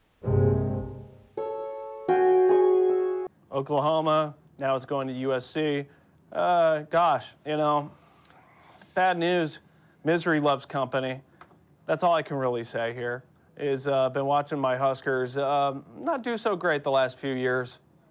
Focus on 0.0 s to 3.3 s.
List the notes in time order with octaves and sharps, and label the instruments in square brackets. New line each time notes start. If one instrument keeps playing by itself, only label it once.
[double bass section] A#1 G2 C3 G#3
[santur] A4 C#5
F#4 F5 G5 G#5
G#4 C#6
E6